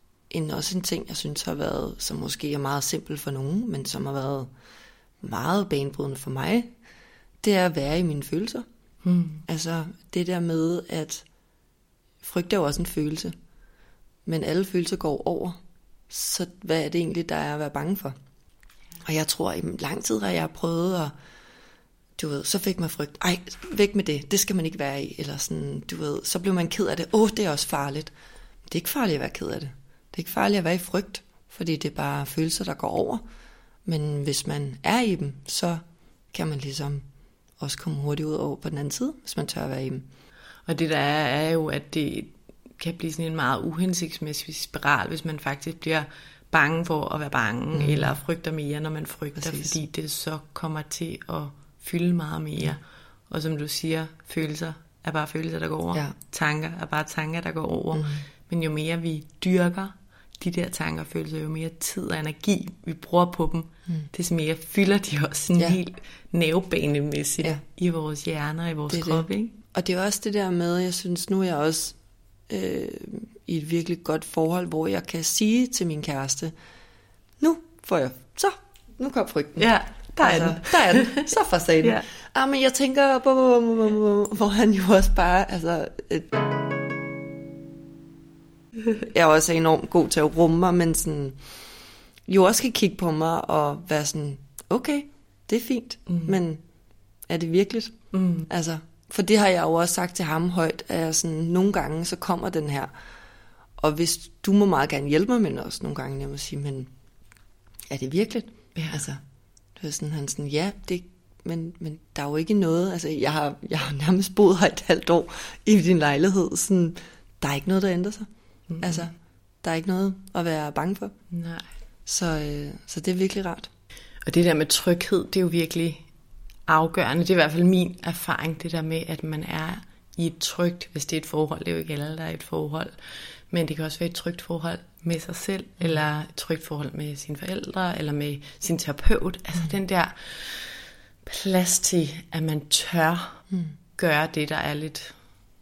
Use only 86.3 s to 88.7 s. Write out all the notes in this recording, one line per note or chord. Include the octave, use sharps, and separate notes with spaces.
C#3 E3 G#3 B3 A4
B4
C#5
C#5